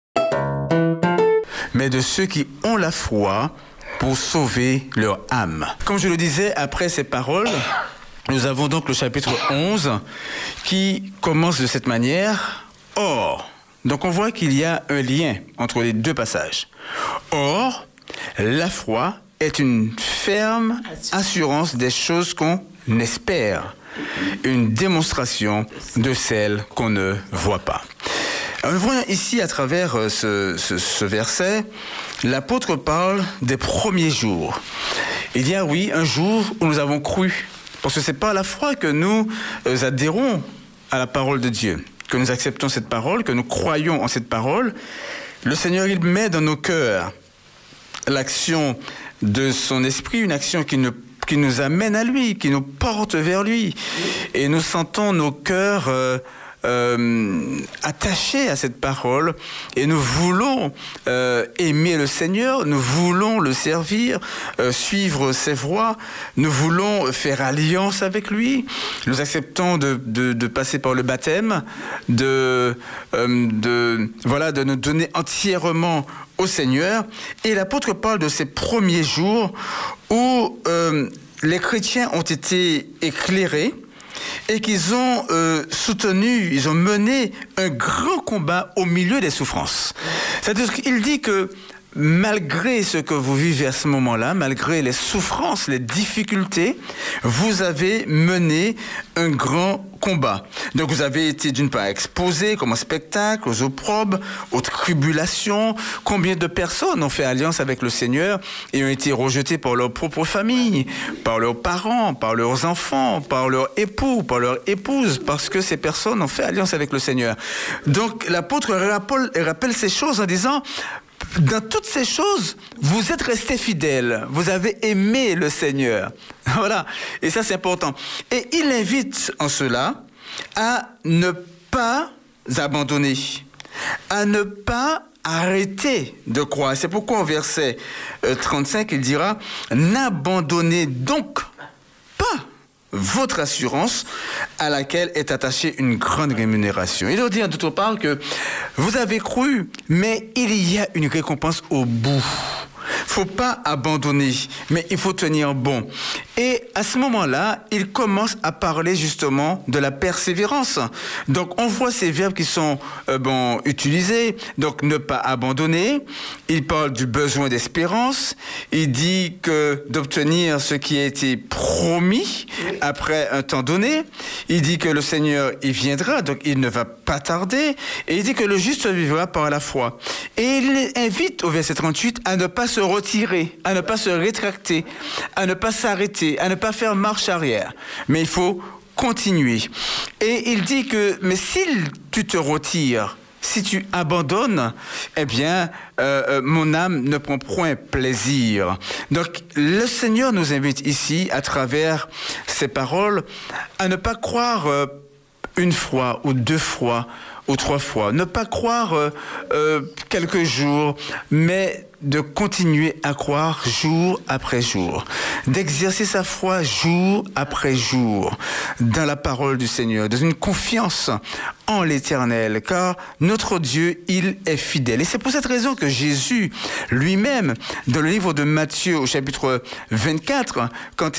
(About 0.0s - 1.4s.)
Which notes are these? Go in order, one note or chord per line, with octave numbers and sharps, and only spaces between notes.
E5
C#2
E3
F3
A4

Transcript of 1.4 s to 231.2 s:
mais de ceux qui ont la foi pour sauver leur âme. Comme je le disais, après ces paroles, nous avons donc le chapitre 11 qui commence de cette manière. Or, donc on voit qu'il y a un lien entre les deux passages. Or, la foi est une ferme assurance des choses qu'on espère, une démonstration de celles qu'on ne voit pas. Alors, nous voyons ici, à travers euh, ce, verset, l'apôtre parle des premiers jours. Il y a, oui, un jour où nous avons cru. Parce que c'est par la foi que nous euh, adhérons à la parole de Dieu, que nous acceptons cette parole, que nous croyons en cette parole. Le Seigneur, il met dans nos cœurs l'action de son esprit, une action qui, ne- qui nous amène à lui, qui nous porte vers lui. Et nous sentons nos cœurs euh, euh, attachés à cette parole et nous voulons euh, aimer le Seigneur, nous voulons le servir, suivre ses voies, nous voulons faire alliance avec lui. Nous acceptons de, passer par le baptême, de, voilà, de nous donner entièrement au Seigneur. Et l'apôtre parle de ces premiers jours où les chrétiens ont été éclairés et qu'ils ont euh, soutenu, ils ont mené un grand combat au milieu des souffrances. C'est-à-dire qu'il dit que malgré ce que vous vivez à ce moment-là, malgré les souffrances, les difficultés, vous avez mené un grand combat. Donc vous avez été d'une part exposé comme un spectacle aux opprobes, aux tribulations. Combien de personnes ont fait alliance avec le Seigneur et ont été rejetées par leur propre famille, par leurs parents, par leurs enfants, par leurs époux, par leurs épouses, parce que ces personnes ont fait alliance avec le Seigneur? Donc l'apôtre rappelle, rappelle ces choses en disant, dans toutes ces choses, vous êtes restés fidèles. Vous avez aimé le Seigneur. Voilà. Et ça, c'est important. Et il invite en cela à ne pas abandonner, à ne pas arrêter de croire. C'est pourquoi au verset euh, 35, il dira, n'abandonnez donc votre assurance à laquelle est attachée une grande rémunération. Il doit dire d'autre part que vous avez cru, mais il y a une récompense au bout. Faut pas abandonner, mais il faut tenir bon. Et à ce moment-là, il commence à parler justement de la persévérance. Donc on voit ces verbes qui sont euh, bon utilisés. Donc ne pas abandonner. Il parle du besoin d'espérance. Il dit que d'obtenir ce qui a été promis après un temps donné. Il dit que le Seigneur il viendra, donc il ne va pas tarder. Et il dit que le juste vivra par la foi. Et il invite au verset 38 à ne pas se retirer, à ne pas se rétracter, à ne pas s'arrêter, à ne pas faire marche arrière. Mais il faut continuer. Et il dit que, mais si tu te retires, si tu abandonnes, eh bien, euh, euh, mon âme ne prend point plaisir. Donc, le Seigneur nous invite ici, à travers ces paroles, à ne pas croire euh, une fois ou deux fois ou trois fois, ne pas croire quelques jours, mais de continuer à croire jour après jour, d'exercer sa foi jour après jour dans la parole du Seigneur, dans une confiance en l'éternel, car notre Dieu, il est fidèle. Et c'est pour cette raison que Jésus lui-même, dans le livre de Matthieu au chapitre 24, quand